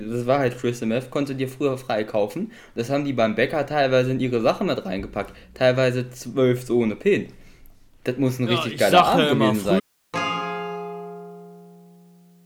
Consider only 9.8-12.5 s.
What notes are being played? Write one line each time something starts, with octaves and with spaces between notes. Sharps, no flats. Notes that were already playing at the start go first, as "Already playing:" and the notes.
F3 G#4 F5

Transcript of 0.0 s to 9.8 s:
das war halt Crystal Meth, konntest du dir früher frei kaufen. Das haben die beim Bäcker teilweise in ihre Sachen mit reingepackt. Teilweise zwölf so ohne Pillen. Das muss ein richtig ich geiler sag Abend ja immer, gewesen sein.